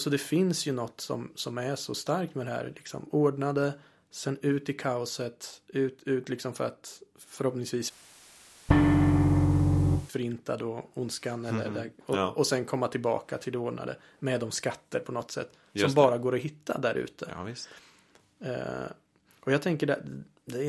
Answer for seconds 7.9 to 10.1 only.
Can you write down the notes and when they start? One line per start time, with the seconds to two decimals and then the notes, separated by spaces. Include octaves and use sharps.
8.70 F#1 F#2 D#3 D4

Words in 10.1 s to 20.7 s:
förinta då ondskan. Eller, Mhm. där, och, Ja. och sen komma tillbaka till det ordnade med de skatter på något sätt. Just som det. bara går att hitta där ute. ja. Eh, och jag tänker det, det,